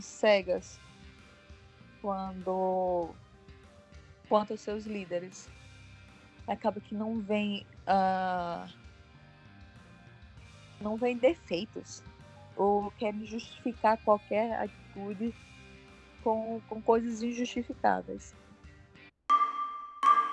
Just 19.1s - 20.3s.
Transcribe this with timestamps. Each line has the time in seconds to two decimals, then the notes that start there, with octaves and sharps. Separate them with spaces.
19.30 D6
20.03 C#6 D6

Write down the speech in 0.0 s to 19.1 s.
cegas quando quanto aos seus líderes. Acaba que não vem uh, não vem defeitos ou querem justificar qualquer atitude com, com coisas injustificadas.